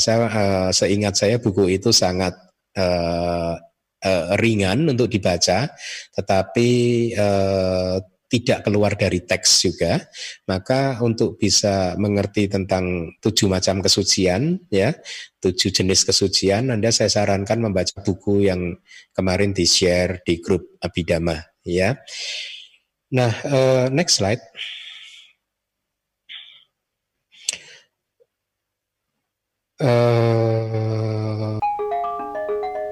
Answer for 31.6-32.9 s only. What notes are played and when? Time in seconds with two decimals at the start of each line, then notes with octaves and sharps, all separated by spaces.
31.62 G#5
31.79 G#4
31.91 F5
32.04 D6
32.19 D4
32.35 D#5
32.49 G#4
32.63 F#5
32.75 D#5